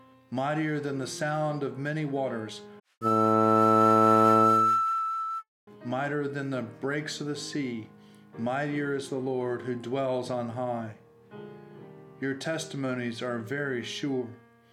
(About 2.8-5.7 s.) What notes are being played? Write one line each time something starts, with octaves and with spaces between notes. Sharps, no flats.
A2 E6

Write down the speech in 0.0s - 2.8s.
Mightier than the sound of many waters,